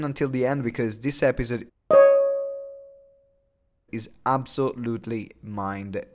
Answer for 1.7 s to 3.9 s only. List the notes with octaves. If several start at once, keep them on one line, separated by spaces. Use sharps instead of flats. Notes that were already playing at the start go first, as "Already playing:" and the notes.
C#5 D#5